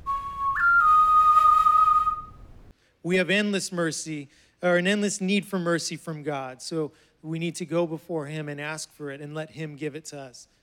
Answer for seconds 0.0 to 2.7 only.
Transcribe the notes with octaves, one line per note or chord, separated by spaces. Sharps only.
C#6
A6
F6
D#6